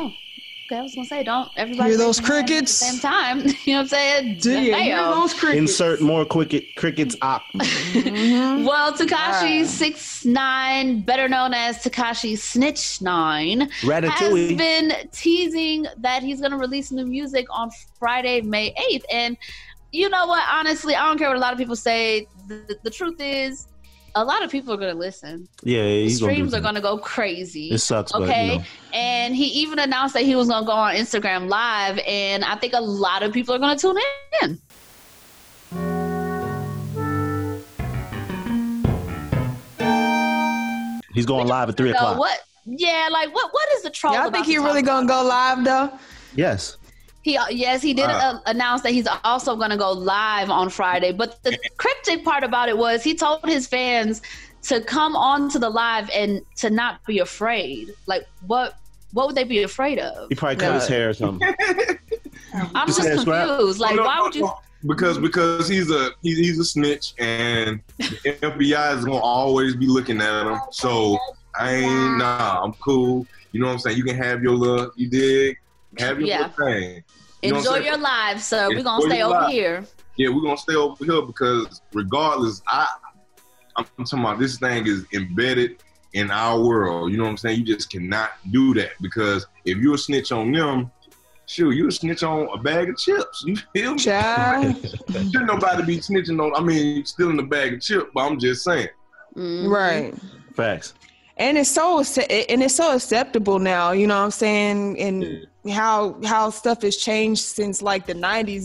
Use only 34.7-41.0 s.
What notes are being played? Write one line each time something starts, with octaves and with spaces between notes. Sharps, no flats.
E2 F3 F#4 D5
D2 G#2 A#4
G2 A4
B1
F#2
G2
F#3
A#3
F2
D2
B2
A#3 D#4 G5 A5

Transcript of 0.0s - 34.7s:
Oh, okay, I was gonna say, don't everybody Hear those raise their hand crickets? at the same time. you know what I'm saying? Do you hear those crickets? Insert more cricket crickets op. Mhm. Well, Tekashi Wow. Six Nine, better known as Tekashi Snitch Nine, has been teasing that he's going to release new music on Friday, May 8th. And you know what? Honestly, I don't care what a lot of people say. The, the truth is, a lot of people are going to listen. yeah, The he's gonna streams are going to go crazy. It sucks, but Okay. you know. And he even announced that he was going to go on Instagram Live. And I think a lot of people are going to tune in.